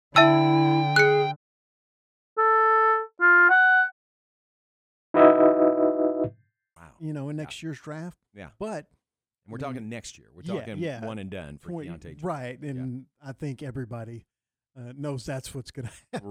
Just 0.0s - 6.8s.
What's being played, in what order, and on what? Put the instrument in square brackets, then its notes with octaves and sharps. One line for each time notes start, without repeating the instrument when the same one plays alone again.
[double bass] D3 [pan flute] E4 [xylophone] E5 A5 E6 [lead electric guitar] G5
[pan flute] G#4 [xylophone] F#6 C#7
[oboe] A4
F4
F#5
[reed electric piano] D#4 E4 F#4 B4 D#5 E5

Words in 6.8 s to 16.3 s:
Wow. You know, in next year's draft. Yeah. But And we're talking next year. We're talking yeah. one and done for point- Keyonte. Johnson. right, and I think everybody uh, knows that's what's going to happen.